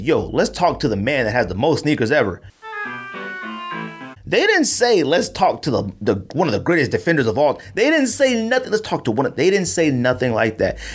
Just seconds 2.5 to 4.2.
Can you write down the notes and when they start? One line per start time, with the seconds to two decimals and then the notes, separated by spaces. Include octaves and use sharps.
2.63 A4
2.73 G#4
2.84 B2 G4
3.14 G3 B3 F#4
3.43 A2 F4
3.72 E3 A3 E4
4.01 C3